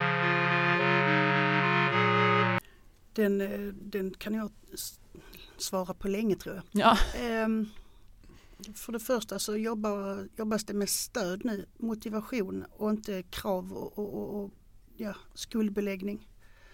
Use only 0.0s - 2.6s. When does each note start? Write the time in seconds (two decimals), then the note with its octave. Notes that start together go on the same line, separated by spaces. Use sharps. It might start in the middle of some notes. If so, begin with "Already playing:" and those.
Already playing: C#3 F3
0.21 F4
0.49 F4
0.77 C#3 F#3
1.05 D#4
1.34 D#4
1.62 F4
1.90 A#2 F#3 G#4